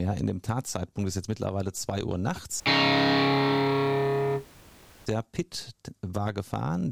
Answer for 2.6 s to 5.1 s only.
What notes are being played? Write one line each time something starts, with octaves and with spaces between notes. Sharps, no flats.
C#3 D#4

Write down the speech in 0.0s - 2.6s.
Ja, in dem Tatzeitpunkt ist jetzt mittlerweile zwei Uhr nachts.